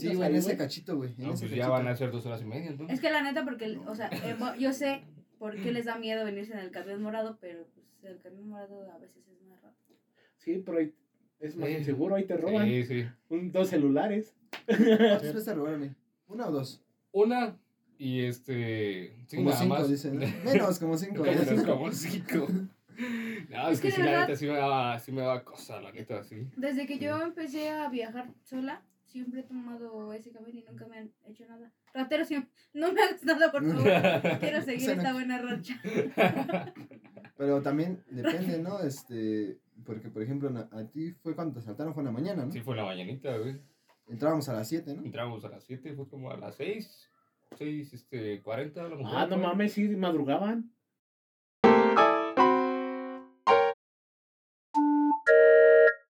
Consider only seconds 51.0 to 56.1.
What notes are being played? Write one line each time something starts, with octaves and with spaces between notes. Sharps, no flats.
A3 A#3 C4 G4 A4 A#4
E4 A4 D5 G#5 D#6 E6
C4 F#4 B5
A#4 C#5 G5 A#5 C6
D4
A#4 C#5 D#5